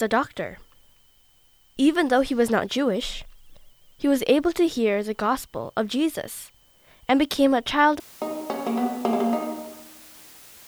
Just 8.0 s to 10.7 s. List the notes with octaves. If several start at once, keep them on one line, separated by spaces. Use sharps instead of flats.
D#4
C#4
A#3
B3
A#3
G#3
A#3
D#4